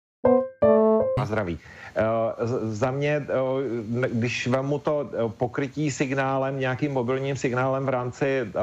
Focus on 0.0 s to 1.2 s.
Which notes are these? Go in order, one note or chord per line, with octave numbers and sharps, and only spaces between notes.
B3 C5
A3 D5
C5